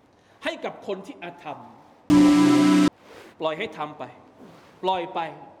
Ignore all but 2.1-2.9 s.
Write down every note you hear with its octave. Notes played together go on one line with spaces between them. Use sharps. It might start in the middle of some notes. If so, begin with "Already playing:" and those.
Already playing: C3 F#3 C4 D4 E4